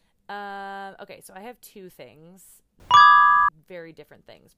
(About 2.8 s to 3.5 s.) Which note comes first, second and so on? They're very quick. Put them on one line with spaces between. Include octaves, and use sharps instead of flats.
B5 D6 G#6 D#6